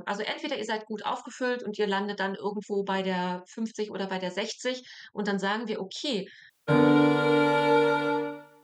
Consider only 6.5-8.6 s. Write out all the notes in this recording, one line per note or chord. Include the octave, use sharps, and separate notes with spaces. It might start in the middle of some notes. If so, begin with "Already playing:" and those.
D3 B3 D4 A#4